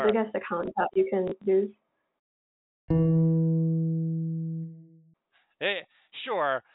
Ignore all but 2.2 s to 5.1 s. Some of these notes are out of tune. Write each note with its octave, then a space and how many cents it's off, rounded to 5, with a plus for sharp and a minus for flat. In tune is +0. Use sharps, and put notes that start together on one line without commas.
E3 -25